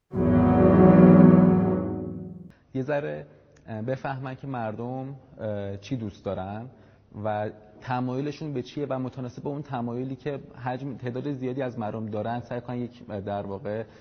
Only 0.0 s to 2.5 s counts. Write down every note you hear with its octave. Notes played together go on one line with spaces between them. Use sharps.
G#1 E2 F#3